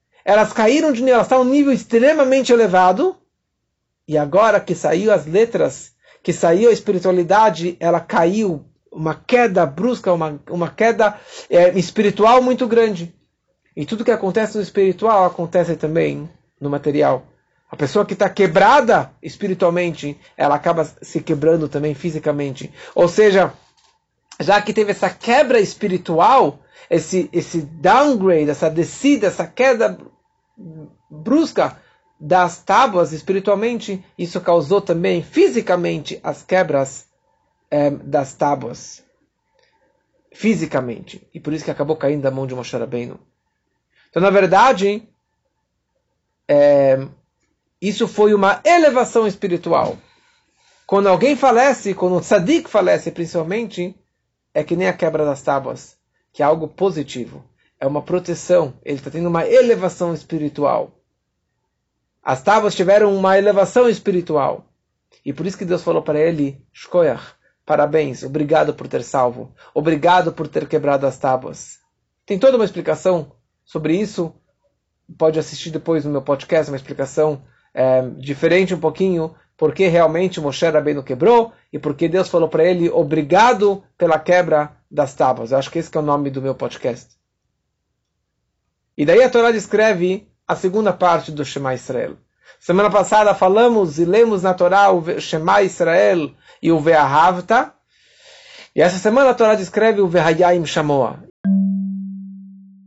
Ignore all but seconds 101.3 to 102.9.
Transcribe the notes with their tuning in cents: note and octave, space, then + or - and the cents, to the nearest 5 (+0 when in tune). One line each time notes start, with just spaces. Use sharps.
G3 -20